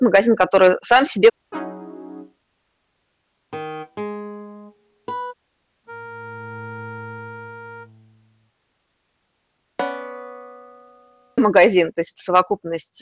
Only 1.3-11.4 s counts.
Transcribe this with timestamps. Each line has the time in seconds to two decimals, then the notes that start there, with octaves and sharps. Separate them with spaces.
1.52 F#3 C#4 D#4 E4 F#4 G#4
3.53 D#3
3.97 G#3
5.08 B4
5.88 A2 A#4
9.79 B3 C#4 D5